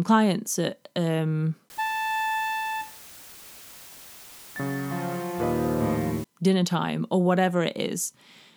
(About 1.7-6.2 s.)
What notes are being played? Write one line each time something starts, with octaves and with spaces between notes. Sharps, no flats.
A5
C#3 F#3 A6
F3
D#2 A#2 B4 D#5
A2